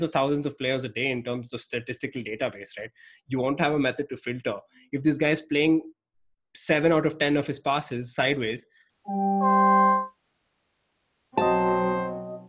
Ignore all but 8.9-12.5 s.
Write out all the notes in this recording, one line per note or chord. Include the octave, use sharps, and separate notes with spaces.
G3 G5
C5
B1 F#3 C4 F#4 C5 D#5 A5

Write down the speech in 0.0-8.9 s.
of thousands of players a day in terms of statistical database, right? You won't have a method to filter. If this guy is playing seven out of 10 of his passes sideways,